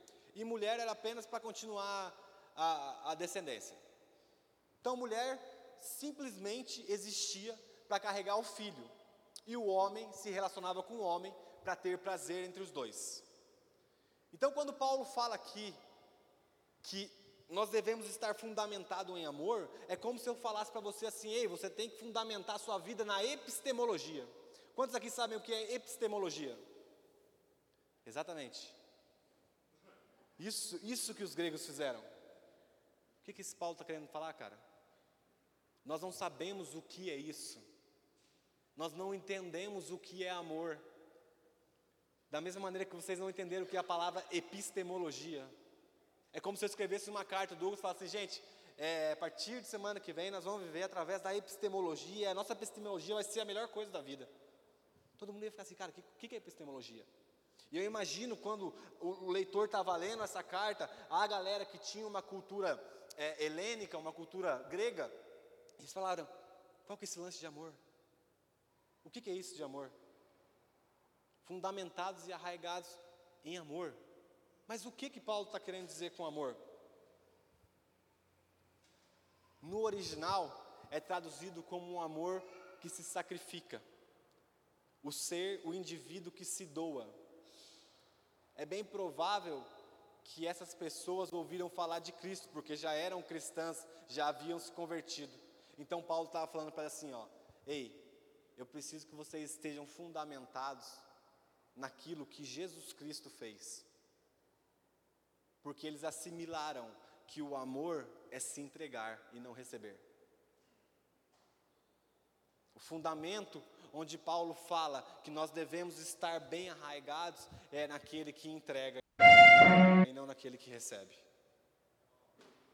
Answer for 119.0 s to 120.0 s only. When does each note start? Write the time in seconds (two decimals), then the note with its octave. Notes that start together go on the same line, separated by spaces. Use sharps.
119.22 F5
119.66 F#3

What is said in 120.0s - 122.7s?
e não naquele que recebe.